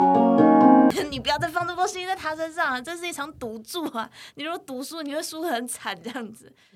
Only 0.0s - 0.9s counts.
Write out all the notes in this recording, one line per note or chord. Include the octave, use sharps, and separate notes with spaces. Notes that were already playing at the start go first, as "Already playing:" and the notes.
Already playing: F#3 C#4
A#3
D#3
C4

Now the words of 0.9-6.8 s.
你不要再放这么多心在他身上，这是一场赌注啊！你如果赌输，你会输很惨这样子。